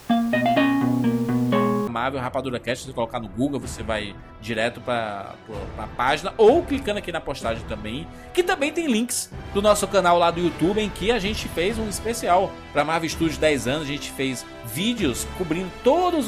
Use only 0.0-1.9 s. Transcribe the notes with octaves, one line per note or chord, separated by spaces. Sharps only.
A#3 F5
B2 D#5
F5
C#4 D#5
B2
A#3
B2
G#3 C#5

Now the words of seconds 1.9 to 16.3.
Marvel, Rapadura Cast, se você colocar no Google, você vai direto pra, pra, pra página, ou clicando aqui na postagem também, que também tem links do nosso canal lá do YouTube, em que a gente fez um especial pra Marvel Studios 10 anos, a gente fez vídeos cobrindo todos